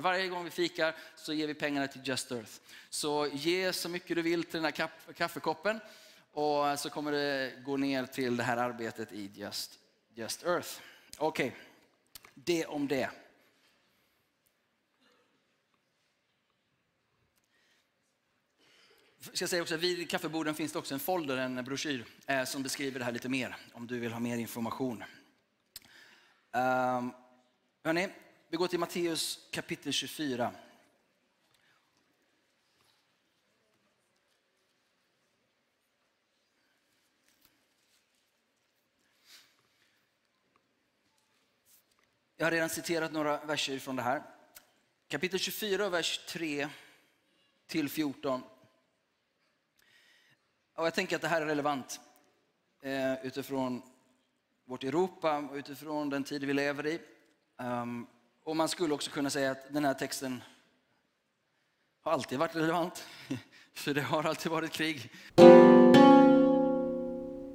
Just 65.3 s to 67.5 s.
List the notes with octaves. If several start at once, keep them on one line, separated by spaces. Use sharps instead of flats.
F3 G3 B3
C#4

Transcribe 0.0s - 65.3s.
varje gång vi fikar så ger vi pengarna till Just Earth. Så ge så mycket du vill till den här kaffekoppen och så kommer det gå ner till det här arbetet i Just, Just Earth. Okej, okay. det om det. Ska säga också, vid kaffeborden finns det också en folder, en broschyr eh, som beskriver det här lite mer om du vill ha mer information. Um, hörni, vi går till Matteus kapitel 24. Jag har redan citerat några verser från det här. Kapitel 24, vers 3 till 14. Och jag tänker att det här är relevant eh, utifrån vårt Europa och utifrån den tid vi lever i. Um, och man skulle också kunna säga att den här texten har alltid varit relevant. För det har alltid varit krig